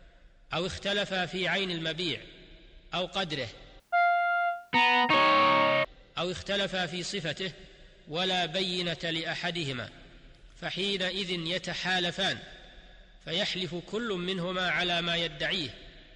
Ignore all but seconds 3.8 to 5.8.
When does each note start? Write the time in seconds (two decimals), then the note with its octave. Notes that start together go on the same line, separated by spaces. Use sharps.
3.92 F5
4.74 B3 A#5
5.10 D#4 C#5 C#6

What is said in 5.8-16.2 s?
أو اختلفا في صفته ولا بينة لأحدهما فحينئذ يتحالفان فيحلف كل منهما على ما يدعيه